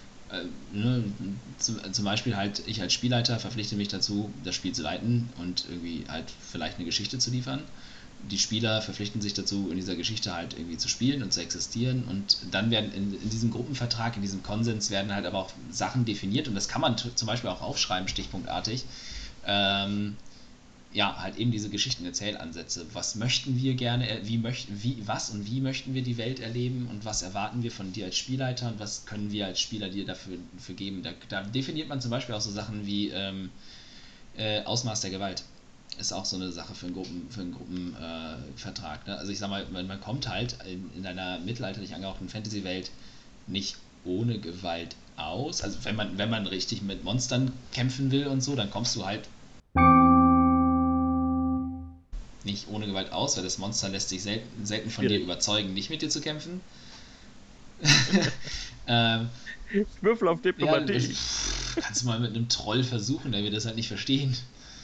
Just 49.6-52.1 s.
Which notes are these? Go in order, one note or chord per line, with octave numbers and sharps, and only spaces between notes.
E2 C4 G5 D6 C#7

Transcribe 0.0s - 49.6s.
äh, ne, zum, zum, Beispiel halt, ich als Spielleiter verpflichte mich dazu, das Spiel zu leiten und irgendwie halt vielleicht eine Geschichte zu liefern. Die Spieler verpflichten sich dazu, in dieser Geschichte halt irgendwie zu spielen und zu existieren. Und dann werden in, in diesem Gruppenvertrag, in diesem Konsens werden halt aber auch Sachen definiert und das kann man zum Beispiel auch aufschreiben, stichpunktartig. Ähm, ja, halt eben diese Geschichtenerzählansätze. Was möchten wir gerne, wie möchten, wie, was und wie möchten wir die Welt erleben und was erwarten wir von dir als Spielleiter und was können wir als Spieler dir dafür, dafür geben? Da, da definiert man zum Beispiel auch so Sachen wie ähm, äh, Ausmaß der Gewalt. Ist auch so eine Sache für einen, Gruppen, Gruppenvertrag. Äh, ne? Also ich sag mal, man, man kommt halt in, in einer mittelalterlich angehauchten Fantasy-Welt nicht ohne Gewalt aus. Also wenn man, wenn man richtig mit Monstern kämpfen will und so, dann kommst du halt